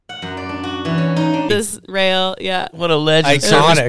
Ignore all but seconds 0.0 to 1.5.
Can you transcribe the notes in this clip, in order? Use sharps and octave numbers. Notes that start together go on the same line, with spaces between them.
F#5
F#2
D5
D4
F#4
E3
C#4
D#4
D4